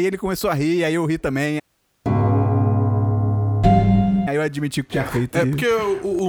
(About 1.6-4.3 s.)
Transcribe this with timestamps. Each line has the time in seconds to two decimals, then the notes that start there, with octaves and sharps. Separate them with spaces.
2.06 C#2 G#2 B2
3.63 F3 G3 F5